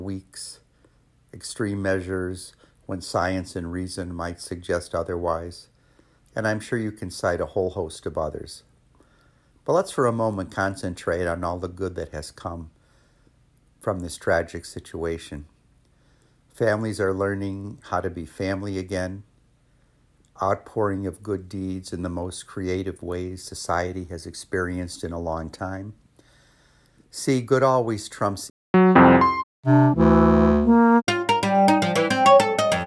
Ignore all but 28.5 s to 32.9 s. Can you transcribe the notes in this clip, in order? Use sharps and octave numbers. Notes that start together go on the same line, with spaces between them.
F#3
C2 F2 C4
C6
C3 D4
D2 E3
A#3
F4
A#4
G3
D#4
F3
E3
C4
C#5
A4
D#5
F2